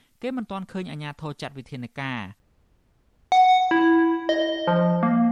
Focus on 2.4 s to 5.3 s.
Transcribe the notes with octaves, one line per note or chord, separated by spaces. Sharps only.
F#5
E4
D#5
F3
A#3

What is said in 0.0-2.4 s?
គេមិនទាន់ឃើញអាជ្ញាធរចាត់វិធានការ